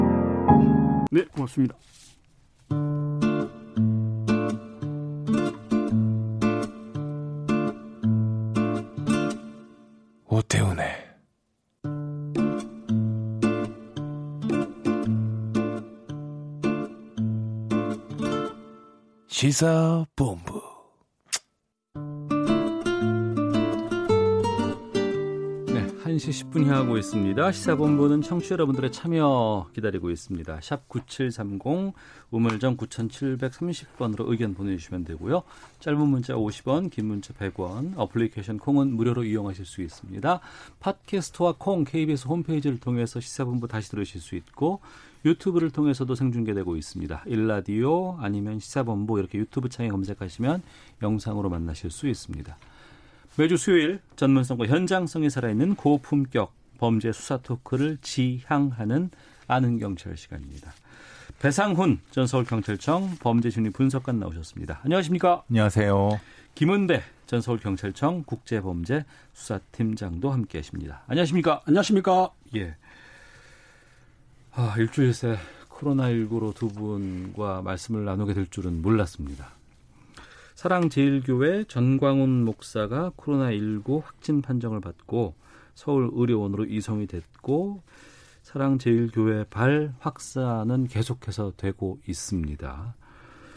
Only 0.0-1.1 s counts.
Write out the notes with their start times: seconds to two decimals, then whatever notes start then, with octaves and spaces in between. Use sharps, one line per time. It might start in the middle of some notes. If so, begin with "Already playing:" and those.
Already playing: F2 C3 G3 A#3
0.48 D#2 C#3 G#3 G#5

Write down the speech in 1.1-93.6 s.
네, 고맙습니다. 오태훈의 시사본부 1시 11시 10분 향하고 있습니다. 시사본부는 청취자 여러분들의 참여 기다리고 있습니다. 샵 9730 우물정 9730번으로 의견 보내주시면 되고요. 짧은 문자 50원, 긴 문자 100원, 어플리케이션 콩은 무료로 이용하실 수 있습니다. 팟캐스트와 콩, KBS 홈페이지를 통해서 시사본부 다시 들으실 수 있고 유튜브를 통해서도 생중계되고 있습니다. 일라디오 아니면 시사본부 이렇게 유튜브 창에 검색하시면 영상으로 만나실 수 있습니다. 매주 수요일 전문성과 현장성이 살아있는 고품격 범죄 수사 토크를 지향하는 아는 경찰 시간입니다. 배상훈 전 서울경찰청 범죄심리 분석관 나오셨습니다. 안녕하십니까? 안녕하세요. 김은배 전 서울경찰청 국제범죄 수사팀장도 함께 하십니다. 안녕하십니까? 안녕하십니까? 예. 아, 일주일 새 코로나19로 두 분과 말씀을 나누게 될 줄은 몰랐습니다. 사랑제일교회 전광훈 목사가 코로나19 확진 판정을 받고 서울 의료원으로 이송이 됐고 사랑제일교회 발 확산은 계속해서 되고 있습니다.